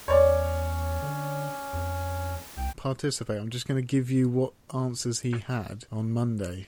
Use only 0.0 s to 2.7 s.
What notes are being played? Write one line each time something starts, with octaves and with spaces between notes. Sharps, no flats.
E2 C#4 C#5 D5
D3
F2
C2 G5